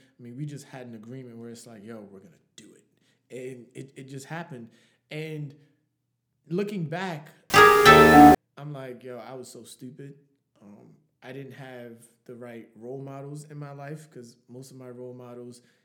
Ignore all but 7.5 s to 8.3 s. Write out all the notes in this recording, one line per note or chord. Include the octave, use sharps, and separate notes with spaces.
G4 G#4 A#4
D#2 A4 E5 G5 A6
D4 F#5